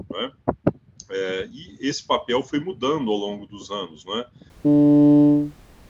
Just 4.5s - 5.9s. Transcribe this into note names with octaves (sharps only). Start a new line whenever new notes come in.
D3